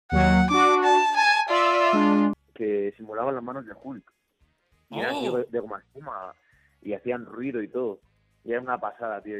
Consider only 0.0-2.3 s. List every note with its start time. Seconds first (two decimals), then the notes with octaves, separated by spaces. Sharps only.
0.12 D#2 F#3 F#5
0.50 D4 F#4 D6
0.84 A5
1.17 G#5 A5
1.49 F4 D5 E5 E6
1.93 G#3 D4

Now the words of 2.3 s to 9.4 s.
que simulaban las manos de Hulk. Y eran Oh. de, de goma espuma y hacían ruido y todo. Y era una pasada, tío.